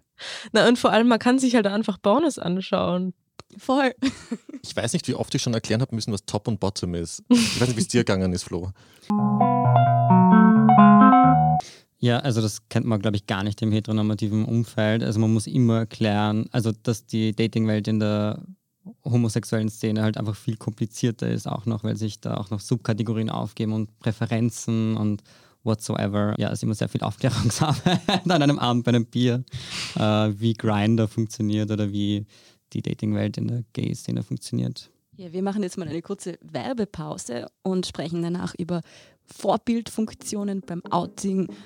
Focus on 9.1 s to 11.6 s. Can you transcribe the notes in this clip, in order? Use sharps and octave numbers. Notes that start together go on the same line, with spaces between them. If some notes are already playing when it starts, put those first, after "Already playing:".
Already playing: G#3
C2
B3 F5
B2
F5
B2
F#3
A3
C#2
F#5
G#3 F5
C4
F#5
D#2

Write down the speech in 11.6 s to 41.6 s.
Ja, also das kennt man, glaube ich, gar nicht im heteronormativen Umfeld. Also man muss immer erklären, also dass die Datingwelt in der homosexuellen Szene halt einfach viel komplizierter ist, auch noch, weil sich da auch noch Subkategorien aufgeben und Präferenzen und whatsoever. Ja, ist immer sehr viel Aufklärungsarbeit an einem Abend bei einem Bier, äh, wie Grindr funktioniert oder wie die Datingwelt in der Gay-Szene funktioniert. Ja, wir machen jetzt mal eine kurze Werbepause und sprechen danach über Vorbildfunktionen beim Outing